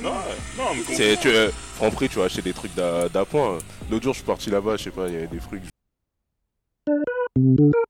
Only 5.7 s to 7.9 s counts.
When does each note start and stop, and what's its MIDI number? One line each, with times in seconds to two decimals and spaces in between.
6.87 7.04 62
7.07 7.26 71
7.36 7.56 48
7.58 7.72 50
7.73 7.84 70